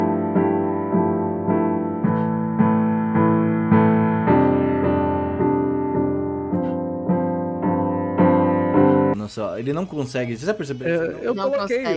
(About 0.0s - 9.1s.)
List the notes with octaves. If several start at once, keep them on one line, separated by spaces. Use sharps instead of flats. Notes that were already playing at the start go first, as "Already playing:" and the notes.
Already playing: G2 F3 A3 E4 G4
G2 F3 A3 E4 G4
G2 F3 A3 E4 G4
G2 F3 A3 E4 G4
A2 E3 A3
A2 E3 A3
A2 E3 A3
A2 E3 A3
F2 C3 G3 D4
F2 C3 G3 D4
F2 C3 G3 D4
F2 C3 G3 D4
G2 F3 C4
G2 F3 C4
G2 F3 C4
G2 F3 C4
G2 D3 G3 C4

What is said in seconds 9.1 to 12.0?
No seu ele não consegue, você já percebeu isso? É, eu Não coloquei, consegue.